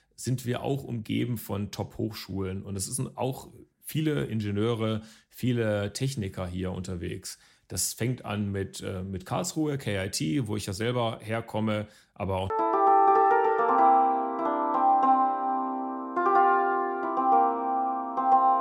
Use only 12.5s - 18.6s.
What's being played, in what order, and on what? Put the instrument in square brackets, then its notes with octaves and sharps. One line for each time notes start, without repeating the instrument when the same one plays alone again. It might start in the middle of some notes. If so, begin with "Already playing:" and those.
Already playing: [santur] D4 A4
E4
G4
A4
G4
A4
A#4
A4
A#3
C4
E4
E4
D4
C4
C4
F4
G4
F4
E4
C4
A#3
C4
C4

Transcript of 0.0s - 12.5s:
sind wir auch umgeben von Top-Hochschulen. Und es sind auch viele Ingenieure, viele Techniker hier unterwegs. Das fängt an mit, äh, mit Karlsruhe, KIT, wo ich ja selber herkomme, aber auch